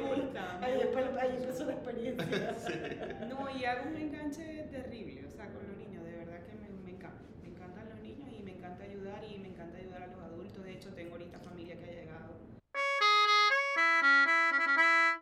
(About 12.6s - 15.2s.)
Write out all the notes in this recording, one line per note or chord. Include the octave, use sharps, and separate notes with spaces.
C#5
G#4
G#4
C#5
E4
C#4
E4
C#4
E4
C#4
E4